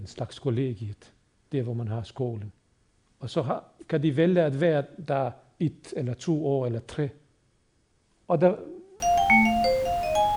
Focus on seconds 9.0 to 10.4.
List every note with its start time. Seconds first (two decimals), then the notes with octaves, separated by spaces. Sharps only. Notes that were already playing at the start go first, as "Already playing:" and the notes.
9.02 F5
9.18 G5
9.30 A3
9.45 F5
9.64 C5
9.85 F5
10.03 D#5
10.15 G#5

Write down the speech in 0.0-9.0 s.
en slags kollegiet, der hvor man har skolen. Og så har, kan de vælge at være der et eller to år eller tre. Og der